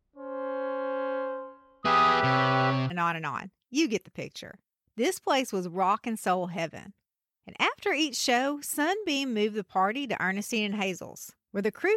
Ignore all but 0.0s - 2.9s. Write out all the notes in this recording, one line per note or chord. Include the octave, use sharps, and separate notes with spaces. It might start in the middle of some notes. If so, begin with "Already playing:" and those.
C#4 C5
B3 G4 G#4 B4 E5 D#6
C3 C#5